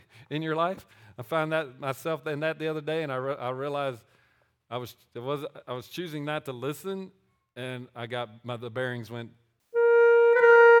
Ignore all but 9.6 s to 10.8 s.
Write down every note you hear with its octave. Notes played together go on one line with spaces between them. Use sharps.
A#4
B4
A#4